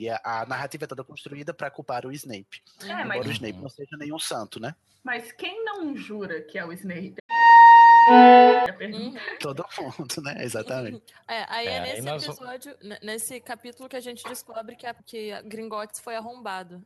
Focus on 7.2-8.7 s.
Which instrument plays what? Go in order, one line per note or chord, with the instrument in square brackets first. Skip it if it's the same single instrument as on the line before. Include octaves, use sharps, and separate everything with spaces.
[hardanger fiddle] A#5
B3 A4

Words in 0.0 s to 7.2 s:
E a, a narrativa é toda construída para culpar o Snape. É, Embora mas... o Snape não seja nenhum santo, né? Mas quem não jura que é o Snape?